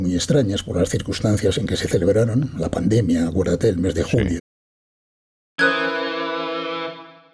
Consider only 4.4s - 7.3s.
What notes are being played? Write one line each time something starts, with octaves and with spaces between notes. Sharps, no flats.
E3 C#4 A#4 C5 D#6 F#6 G#6